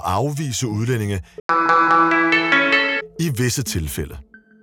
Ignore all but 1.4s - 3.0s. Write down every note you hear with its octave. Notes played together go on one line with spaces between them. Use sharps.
E3
E3
E3
E4
A4
C#4
A4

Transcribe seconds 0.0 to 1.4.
afvise udlændinge